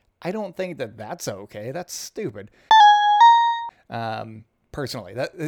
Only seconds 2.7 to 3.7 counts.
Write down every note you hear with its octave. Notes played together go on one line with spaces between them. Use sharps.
A5
G#5
A#5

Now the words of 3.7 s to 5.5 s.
Um, personally, that